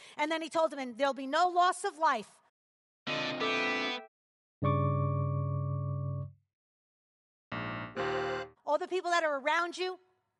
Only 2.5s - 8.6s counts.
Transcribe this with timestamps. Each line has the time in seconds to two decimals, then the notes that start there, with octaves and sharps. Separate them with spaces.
3.08 D3 C4 D4 F4 D#5
3.41 B3 A4 E5 G5 D6 E6
4.62 G2 C#3 D5 C#6 D6
7.52 A#1 G#2
7.96 D#2 A#2 G4 C5 F5 F#6